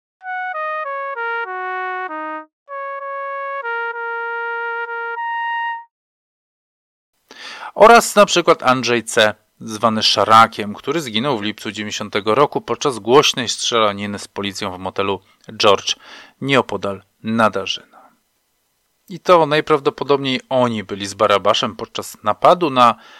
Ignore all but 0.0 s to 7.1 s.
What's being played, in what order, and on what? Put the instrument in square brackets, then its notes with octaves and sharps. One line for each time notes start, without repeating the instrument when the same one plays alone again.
[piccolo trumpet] F#5
D#5
C#5
A#4
F#4
D#4
C#5
C#5
A#4
A#4
A#4
A#5